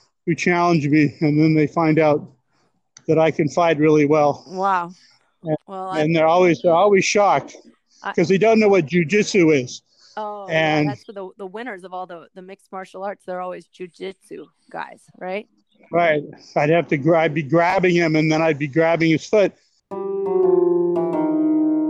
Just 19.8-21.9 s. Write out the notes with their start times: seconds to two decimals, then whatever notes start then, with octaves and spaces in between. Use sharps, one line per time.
19.91 G3
20.26 F#3
20.43 F3
20.96 E3
21.13 D#3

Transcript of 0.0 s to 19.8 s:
who challenge me, and then they find out that I can fight really well, Wow. Yeah. Well, I, and they're always they're always shocked because they don't know what jujitsu is. oh, and- yeah, that's for the the winners of all the the mixed martial arts. They're always jujitsu guys, right? Right? I'd have to. gra- I'd be grabbing him, and then I'd be grabbing his foot,